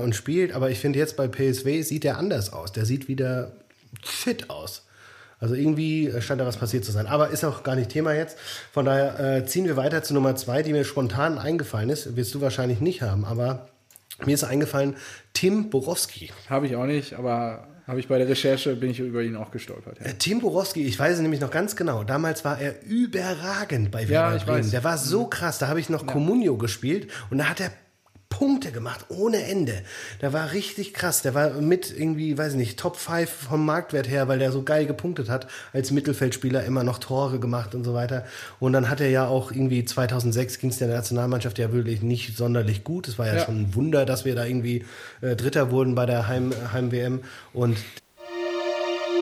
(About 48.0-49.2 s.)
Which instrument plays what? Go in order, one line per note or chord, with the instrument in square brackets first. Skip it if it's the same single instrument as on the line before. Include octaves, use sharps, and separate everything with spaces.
[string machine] F4 D5 D#5 A#5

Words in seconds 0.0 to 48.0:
und spielt. Aber ich finde jetzt bei PSW sieht er anders aus. Der sieht wieder fit aus. Also irgendwie scheint da was passiert zu sein. Aber ist auch gar nicht Thema jetzt. Von daher äh, ziehen wir weiter zu Nummer zwei, die mir spontan eingefallen ist. Wirst du wahrscheinlich nicht haben, aber mir ist eingefallen, Tim Borowski. Habe ich auch nicht, aber habe ich bei der Recherche, bin ich über ihn auch gestolpert. Ja. Äh, Tim Borowski, ich weiß es nämlich noch ganz genau. Damals war er überragend bei Werder ja, Bremen. Weiß. Der war so krass. Da habe ich noch ja. Comunio gespielt und da hat er Punkte gemacht ohne Ende. Der war richtig krass. Der war mit irgendwie, weiß ich nicht, Top 5 vom Marktwert her, weil der so geil gepunktet hat. Als Mittelfeldspieler immer noch Tore gemacht und so weiter. Und dann hat er ja auch irgendwie 2006 ging es der Nationalmannschaft ja wirklich nicht sonderlich gut. Es war ja, ja, schon ein Wunder, dass wir da irgendwie äh, Dritter wurden bei der Heim, Heim-WM. Und